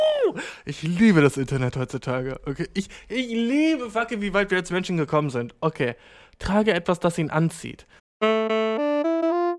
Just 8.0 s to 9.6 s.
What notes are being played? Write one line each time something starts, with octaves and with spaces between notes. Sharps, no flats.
A3
A3
D4
E4
E4
F4